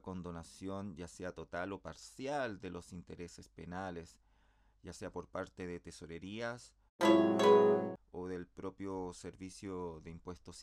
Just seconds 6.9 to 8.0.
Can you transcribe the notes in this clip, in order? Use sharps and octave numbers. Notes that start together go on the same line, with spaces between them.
A2 C3 F3 F#3 G#3 E4 C#5
G#4 B4 C#5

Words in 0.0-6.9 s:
condonación, ya sea total o parcial, de los intereses penales, ya sea por parte de tesorerías